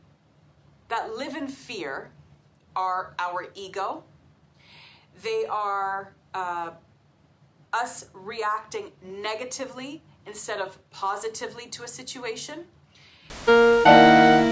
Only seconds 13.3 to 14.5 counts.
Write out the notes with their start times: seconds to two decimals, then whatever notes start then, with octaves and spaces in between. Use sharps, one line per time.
13.48 A#3 A#4
13.85 D#3 A#3 E4 D5 F5 F#5 A5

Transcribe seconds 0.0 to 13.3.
that live in fear are our ego. They are uh, us reacting negatively instead of positively to a situation.